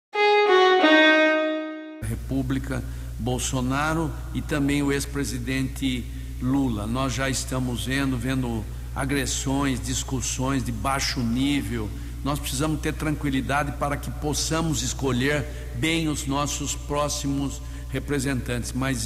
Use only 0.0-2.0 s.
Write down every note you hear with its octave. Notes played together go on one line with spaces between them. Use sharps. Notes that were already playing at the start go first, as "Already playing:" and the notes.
G#4
F#4
D#4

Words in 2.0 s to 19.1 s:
República, Bolsonaro, e também o ex-presidente Lula. Nós já estamos vendo, vendo agressões, discussões de baixo nível. Nós precisamos ter tranquilidade para que possamos escolher bem os nossos próximos representantes. Mas